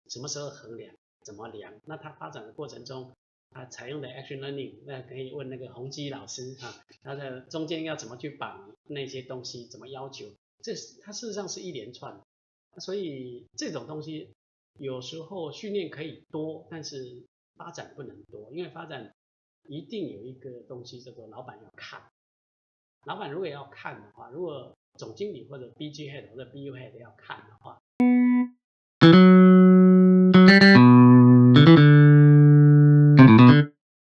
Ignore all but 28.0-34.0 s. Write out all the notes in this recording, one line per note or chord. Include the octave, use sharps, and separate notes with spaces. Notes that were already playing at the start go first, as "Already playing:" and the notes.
Already playing: B3
E3
F#3
F#3
G3
G3
B2
D3
E3
D3
C3
A2
B2
D3